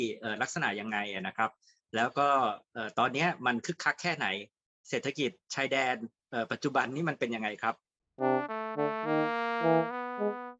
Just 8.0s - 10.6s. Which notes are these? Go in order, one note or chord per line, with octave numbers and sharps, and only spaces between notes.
C3 D4
A3
D3 A3
D#3 A#3
E3
B3
G#3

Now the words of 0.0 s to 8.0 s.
เอ่อลักษณะยังไงอะนะครับแล้วก็เอ่อตอนเนี้ยมันคึกคักแค่ไหนเศรษฐกิจชายแดนเอ่อ ปัจจุบันนี้มันเป็นยังไงครับ